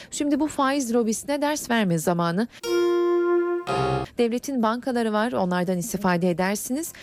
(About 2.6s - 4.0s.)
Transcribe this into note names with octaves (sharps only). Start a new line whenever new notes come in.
F4 A#4
C2 C#3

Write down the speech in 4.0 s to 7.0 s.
Devletin bankaları var onlardan istifade edersiniz.